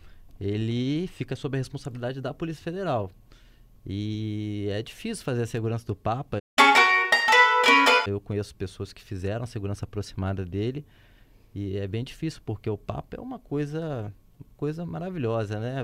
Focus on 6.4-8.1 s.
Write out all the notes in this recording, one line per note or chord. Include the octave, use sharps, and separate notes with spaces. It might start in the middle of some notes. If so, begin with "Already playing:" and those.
C#4 G#4 A5 C#6
F#4 A#4 A#5
A#5
A4 B4
C#4 A#4 B4
A4 B4 D5 F5